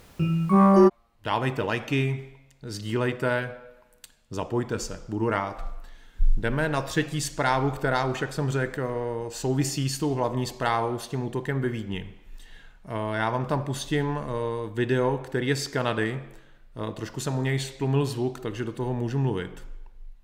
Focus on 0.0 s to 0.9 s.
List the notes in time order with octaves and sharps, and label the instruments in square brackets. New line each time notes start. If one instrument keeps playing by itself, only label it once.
[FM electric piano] E3
[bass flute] G3 [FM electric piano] C#6
[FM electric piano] F#4 D5